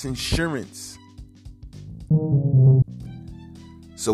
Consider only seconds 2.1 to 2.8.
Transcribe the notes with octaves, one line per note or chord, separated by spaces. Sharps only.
D#3
C#3
C3
C3